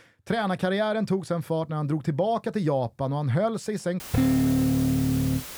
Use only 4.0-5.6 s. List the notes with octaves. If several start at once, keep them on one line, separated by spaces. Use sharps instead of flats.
D1 C4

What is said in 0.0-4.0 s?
Tränarkarriären tog sen fart när han drog tillbaka till Japan och han höll sig sen